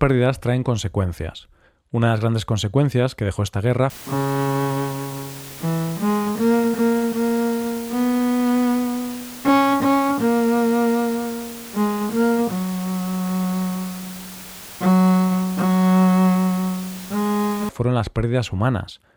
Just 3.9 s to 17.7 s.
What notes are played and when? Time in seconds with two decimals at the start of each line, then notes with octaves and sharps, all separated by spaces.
4.08 C#3
5.61 E3
6.00 G#3
6.38 A#3
6.77 A#3
7.15 A#3
7.92 B3
9.45 C#4
9.83 C#4
10.21 A#3
11.75 G#3
12.13 A#3
12.51 F#3
14.81 F#3
15.58 F#3
17.11 G#3